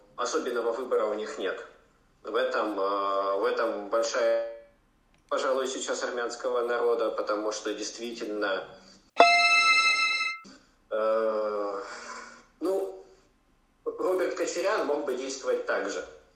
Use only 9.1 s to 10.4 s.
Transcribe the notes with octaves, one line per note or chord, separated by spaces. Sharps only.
F5 E6 C7